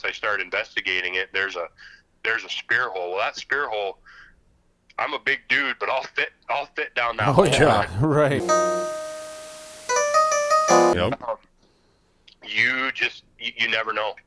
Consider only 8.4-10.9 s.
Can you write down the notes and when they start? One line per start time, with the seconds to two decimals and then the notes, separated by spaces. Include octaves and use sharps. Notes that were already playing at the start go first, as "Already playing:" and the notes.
Already playing: F#2 F3
8.49 D#4
9.89 B4
9.96 D5
10.14 D#5
10.32 D5
10.51 D#5
10.68 F3 G#3 B3 D5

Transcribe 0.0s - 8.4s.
I start investigating it, there's a there's a spear hole. Well, that spear hole I'm a big dude, but I'll fit. I'll fit down that. Oh hole. yeah, right.